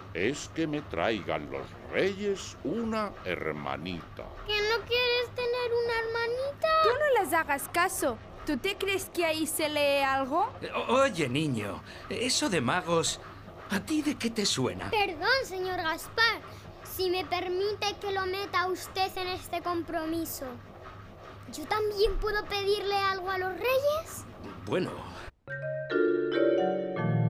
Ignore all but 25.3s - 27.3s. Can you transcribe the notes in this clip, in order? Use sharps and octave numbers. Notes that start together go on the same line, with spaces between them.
C#3 G6 A#6
D#5
D4 F4 F#4 A4 A#4
E4 F4 G4 A#4 C#5 D5
F#3 F#5
A#2 D#3 F3 A3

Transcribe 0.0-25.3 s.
es que me traigan los reyes una hermanita. ¿Que no quieres tener una hermanita? Tú no les hagas caso. ¿Tú te crees que ahí se lee algo? Oye, niño, eso de magos, ¿a ti de qué te suena? Perdón, señor Gaspar, si me permite que lo meta usted en este compromiso. ¿Yo también puedo pedirle algo a los reyes? Bueno,